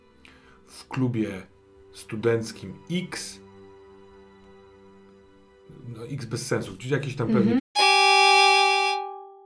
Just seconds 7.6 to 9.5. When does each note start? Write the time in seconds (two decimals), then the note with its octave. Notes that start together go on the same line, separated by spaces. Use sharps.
7.76 G4 G#5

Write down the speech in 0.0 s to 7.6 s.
w klubie studenckim X no, X bez sensu, gdzieś jakiś tam pewnie Mhm.